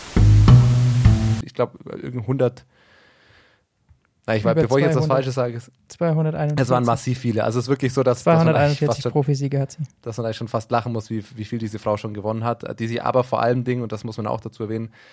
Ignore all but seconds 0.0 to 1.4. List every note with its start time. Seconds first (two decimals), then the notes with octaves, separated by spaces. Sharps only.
0.16 G#1
0.48 B2
1.05 A2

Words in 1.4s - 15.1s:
Ich glaube, irgendein 100. Na, ich weiß, bevor 200, ich jetzt was Falsches sage, es, 241. es waren massiv viele. Also es ist wirklich so, dass, 241 dass Profisiege hat sie. Dass man eigentlich schon fast lachen muss, wie, wie viel diese Frau schon gewonnen hat. Die sie aber vor allem Dingen, und das muss man auch dazu erwähnen,